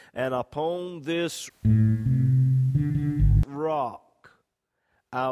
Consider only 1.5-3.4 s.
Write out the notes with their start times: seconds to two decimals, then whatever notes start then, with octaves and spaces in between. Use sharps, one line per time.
1.65 A2
2.06 C3
2.75 D3
2.95 D3
3.19 G#1